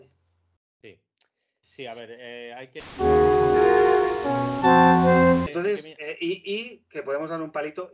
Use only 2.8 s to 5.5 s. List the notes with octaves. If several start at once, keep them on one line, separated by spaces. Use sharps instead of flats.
D#2 C#3 F#4 G#4
F4 A#4
B2 C#4
F2 C4 F#4 A5
C4 C5